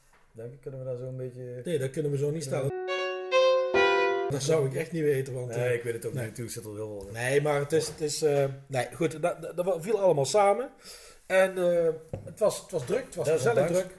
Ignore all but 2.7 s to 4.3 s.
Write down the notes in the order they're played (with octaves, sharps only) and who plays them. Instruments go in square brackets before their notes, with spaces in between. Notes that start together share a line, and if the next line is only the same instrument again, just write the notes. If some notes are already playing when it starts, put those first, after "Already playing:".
Already playing: [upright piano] F#4
[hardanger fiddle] C#5
C5
[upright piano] F4 G4 [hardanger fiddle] B4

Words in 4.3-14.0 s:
Dat zou ik echt niet weten. Want, Nee, eh, ik weet het ook nee. niet. Natuurlijk zit er heel veel... Nee, maar het is. Het is eh, nee, goed, dat, dat, dat viel allemaal samen. En het, was, het was druk, het was gezellig druk.